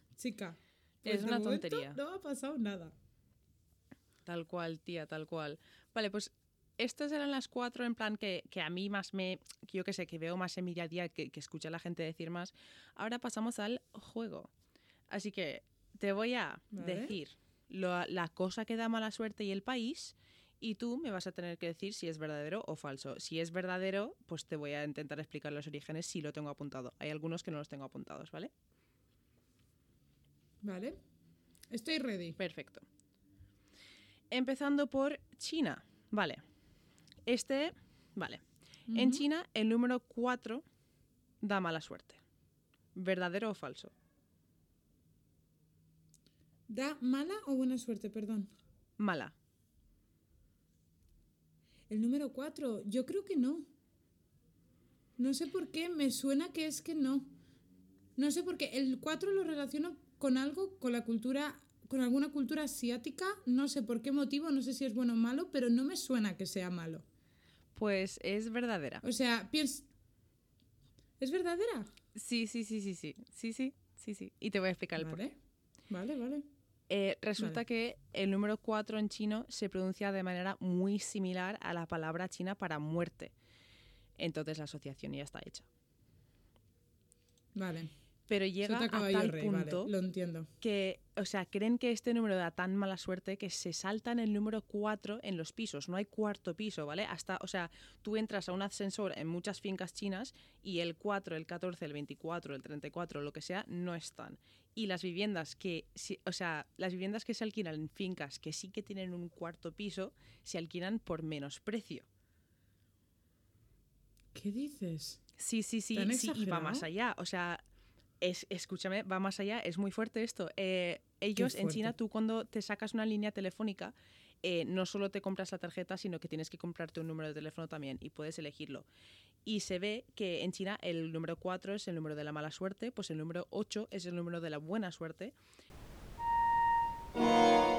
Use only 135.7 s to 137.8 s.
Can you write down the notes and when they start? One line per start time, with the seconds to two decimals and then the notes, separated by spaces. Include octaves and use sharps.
136.19 A#5
137.16 D#3 F#3 A#3 F4 B4 F#5